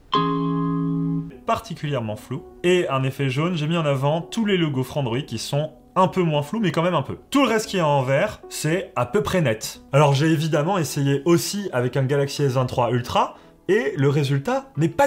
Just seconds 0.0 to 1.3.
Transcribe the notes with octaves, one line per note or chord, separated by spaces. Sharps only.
E3 C#4 G#4 C6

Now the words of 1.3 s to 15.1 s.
particulièrement flou. Et un effet jaune, j'ai mis en avant tous les logos Frandroid qui sont un peu moins flous, mais quand même un peu. Tout le reste qui est en vert, c'est à peu près net. Alors j'ai évidemment essayé aussi avec un Galaxy S23 Ultra, et le résultat n'est pas